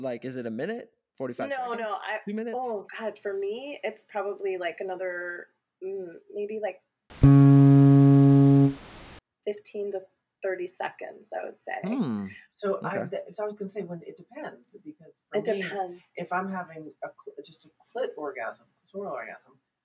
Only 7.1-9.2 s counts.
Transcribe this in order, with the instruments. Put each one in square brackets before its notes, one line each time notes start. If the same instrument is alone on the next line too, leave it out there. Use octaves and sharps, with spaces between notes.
[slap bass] C#3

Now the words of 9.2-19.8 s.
fifteen to thirty seconds. I would say Hmm. so I, th- so I was going to say when it depends because for it me, depends. if I'm having a cl- just a clit orgasm, clitoral orgasm,